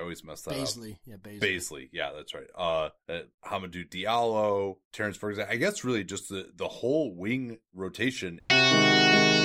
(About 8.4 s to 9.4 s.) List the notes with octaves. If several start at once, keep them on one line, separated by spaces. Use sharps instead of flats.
C3 F#4
D#3 G#3
C3
D#3 G#3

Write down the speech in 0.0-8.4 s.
I always mess that Bazley. up. Yeah, Bazley. Bazley. Yeah, that's right. Uh, uh, Hamidou Diallo, Terrence Ferguson. I guess really just the, the whole wing rotation.